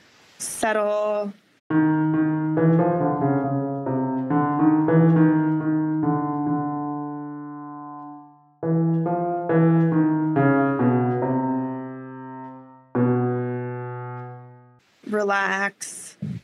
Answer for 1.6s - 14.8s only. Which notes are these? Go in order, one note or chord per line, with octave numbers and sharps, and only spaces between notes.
D#3
D#3
E3
F3
D3
C#3
C#3
C3
D3
D#3
E3
D#3
D#3
D3
D3
E3
F3
E3
D#3
C#3
B2
C3
B2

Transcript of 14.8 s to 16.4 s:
relax,